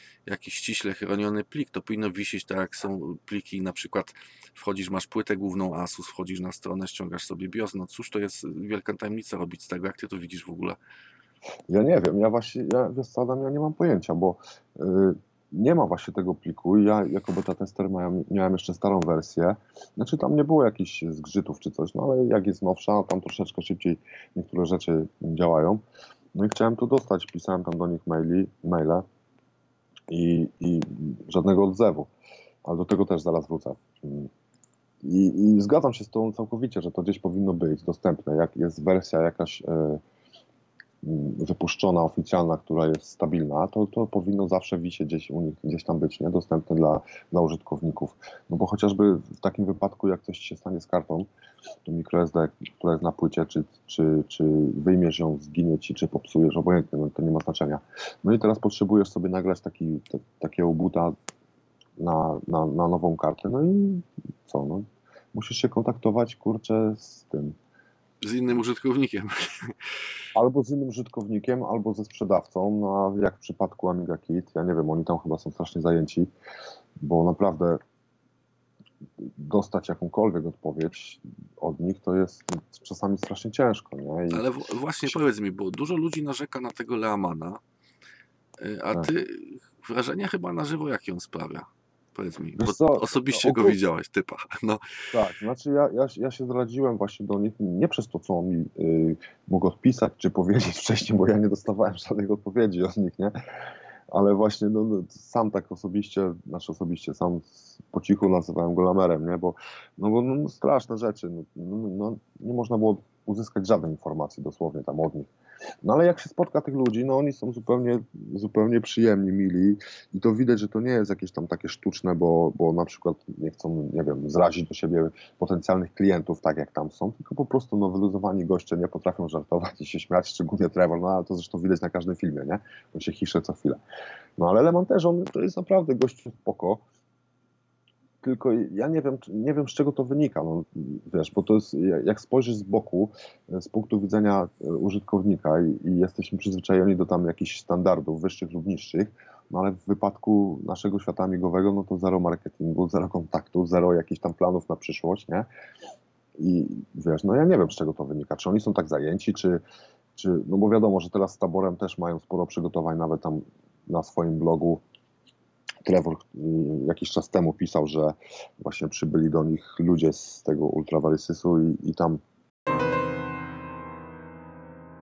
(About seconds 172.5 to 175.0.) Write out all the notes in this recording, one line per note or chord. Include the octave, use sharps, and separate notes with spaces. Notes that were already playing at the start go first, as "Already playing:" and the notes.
E2 C3 D#3 C5
B4
C5